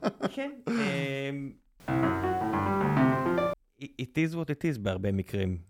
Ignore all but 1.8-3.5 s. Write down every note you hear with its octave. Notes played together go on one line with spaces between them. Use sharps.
C2
F#2
F#4
A2
G2
G3
D2
C3
C4
F3
D5